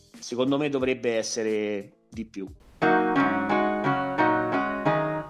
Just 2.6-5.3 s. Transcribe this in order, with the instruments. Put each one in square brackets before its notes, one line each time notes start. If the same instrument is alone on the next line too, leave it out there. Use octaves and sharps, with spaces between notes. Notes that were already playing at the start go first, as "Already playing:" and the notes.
[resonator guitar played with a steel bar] F#3 A#3 D#4 F#4
G#2 D#3 F#3 C#4
G#3 D#4 F#4 D#5
C#3 F#3 C#4 F#4
A#2 F#3 D#4 F#4 D#5
G#3 C#4 F#4 D#5
D#3 F#3 D#4 G#4 D#5